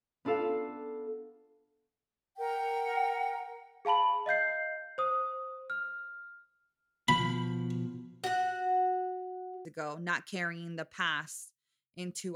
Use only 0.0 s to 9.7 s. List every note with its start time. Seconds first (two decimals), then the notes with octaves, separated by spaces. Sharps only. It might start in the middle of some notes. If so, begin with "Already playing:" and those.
0.25 B3 D4 F4 A4 F5
2.37 A#4 F#5 G5
3.85 G#4 F5 A5 B5 F#7
4.26 D#5 F5 G6 C7
4.98 C5 D#6
5.70 F6
7.08 B2 F3 B5
8.24 F#4 F#5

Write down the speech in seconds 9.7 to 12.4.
ago, not carrying the past into